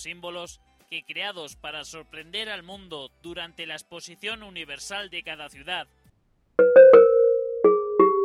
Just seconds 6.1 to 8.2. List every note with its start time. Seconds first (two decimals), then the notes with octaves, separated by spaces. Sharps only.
6.59 B4
6.76 C5
6.93 A#4
7.64 G#4
8.00 G4